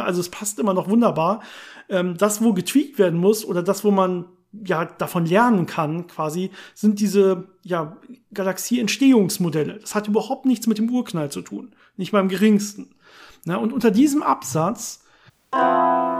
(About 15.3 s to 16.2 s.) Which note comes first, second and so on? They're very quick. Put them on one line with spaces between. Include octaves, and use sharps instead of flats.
C4 E4 B3 F3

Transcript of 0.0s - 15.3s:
Also es passt immer noch wunderbar. Ähm, das, wo getweakt werden muss oder das, wo man ja davon lernen kann, quasi, sind diese ja, Galaxie-Entstehungsmodelle. Das hat überhaupt nichts mit dem Urknall zu tun, nicht mal im geringsten. Na, und unter diesem Absatz,